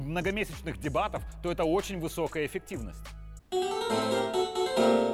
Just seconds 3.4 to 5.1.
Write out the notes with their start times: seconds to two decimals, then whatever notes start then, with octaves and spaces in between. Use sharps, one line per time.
3.52 F#4
3.62 G4
3.71 A4
3.81 A#4
3.90 A2 A3 C4 A4 C5
4.02 C5
4.11 G4 A#4
4.34 F#4 A4
4.55 F#4 A4
4.66 C5
4.76 A#2 A3 C4 G4 A#4